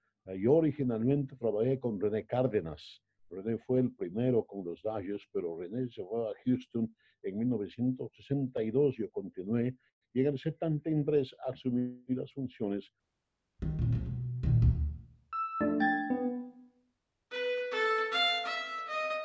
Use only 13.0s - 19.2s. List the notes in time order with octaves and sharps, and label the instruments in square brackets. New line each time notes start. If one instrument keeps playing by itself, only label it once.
[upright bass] D#3
F2 A#2
F3 G#3
B2
A#2 D#3
D2
[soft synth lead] E6
[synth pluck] F3 D4 [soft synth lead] A3
[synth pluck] G5 G#6 [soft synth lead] A6
[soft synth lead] B3
[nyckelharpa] B4
A4
F5
E5
D#5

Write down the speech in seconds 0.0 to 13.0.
Eh, yo originalmente trabajé con René Cárdenas. René fue el primero con los Dodgers, pero René se fue a Houston en 1962. Yo continué y en el 73 asumí las funciones